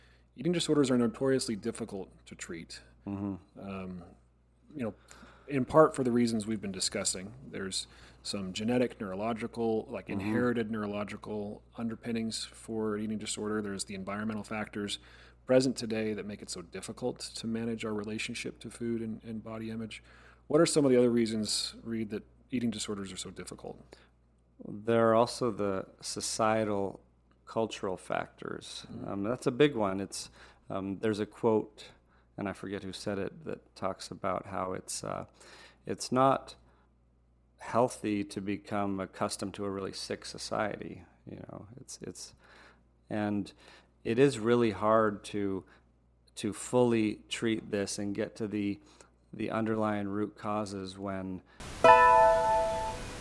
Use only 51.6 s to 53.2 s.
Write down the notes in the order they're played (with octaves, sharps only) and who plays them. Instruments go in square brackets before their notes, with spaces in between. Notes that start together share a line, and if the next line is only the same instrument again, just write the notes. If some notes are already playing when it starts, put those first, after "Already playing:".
[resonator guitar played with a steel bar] B4 [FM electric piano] E5 A5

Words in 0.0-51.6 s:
Eating disorders are notoriously difficult to treat. Mm-hmm. Um, you know, in part for the reasons we've been discussing. There's some genetic neurological, like mm-hmm. inherited neurological underpinnings for eating disorder. There's the environmental factors present today that make it so difficult to manage our relationship to food and, and body image. What are some of the other reasons, Reid, that eating disorders are so difficult? There are also the societal, cultural factors. Mm-hmm. Um, that's a big one. It's um, there's a quote, and I forget who said it, that talks about how it's uh, it's not healthy to become accustomed to a really sick society. You know, it's it's and it is really hard to to fully treat this and get to the the underlying root causes when